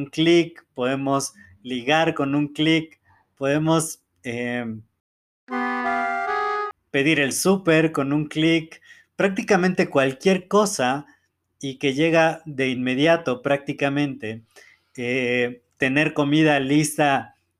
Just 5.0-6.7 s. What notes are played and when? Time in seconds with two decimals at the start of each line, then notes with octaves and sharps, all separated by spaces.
5.51 B3 G4 C6
5.84 G4 F5
6.27 G4 G#4 F#5